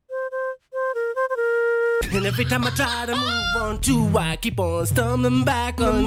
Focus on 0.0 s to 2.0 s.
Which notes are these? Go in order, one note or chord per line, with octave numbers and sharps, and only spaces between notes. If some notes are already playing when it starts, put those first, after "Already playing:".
C5
C5
C5
A#4
C5
C5
A#4